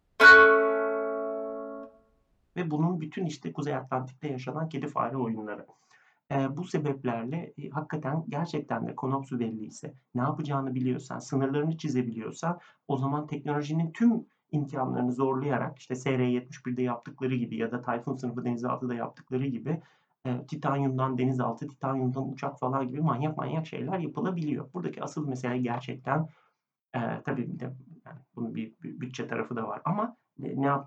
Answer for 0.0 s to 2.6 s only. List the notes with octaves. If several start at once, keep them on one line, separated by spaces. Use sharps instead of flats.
A3 C#4 A#5 F#6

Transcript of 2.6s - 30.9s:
Ve bunun bütün işte Kuzey Atlantik'te yaşanan kedi fare oyunları. E, bu sebeplerle e, hakikaten gerçekten de konopsu belliyse, ne yapacağını biliyorsan, sınırlarını çizebiliyorsan o zaman teknolojinin tüm imkanlarını zorlayarak işte SR-71'de yaptıkları gibi ya da Tayfun sınıfı denizaltıda yaptıkları gibi e, titanyumdan denizaltı, titanyumdan uçak falan gibi manyak manyak şeyler yapılabiliyor. Buradaki asıl mesele gerçekten e, tabii bir de yani bunun bir, bir bütçe tarafı da var ama ne, yap,